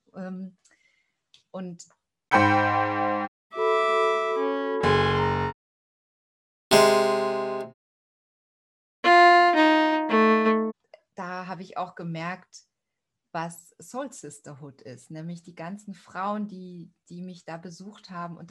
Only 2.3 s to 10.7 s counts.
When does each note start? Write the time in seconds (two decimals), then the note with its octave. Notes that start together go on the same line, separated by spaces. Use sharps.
2.31 G#2 C5 G5 B5 G6 C#7
3.55 F#4 A4 E5 B5 D6
4.39 C#4
4.83 F#1 G#5 C6
5.18 A#5
6.72 C3 G#3
9.04 F4
9.55 D#4
10.09 A3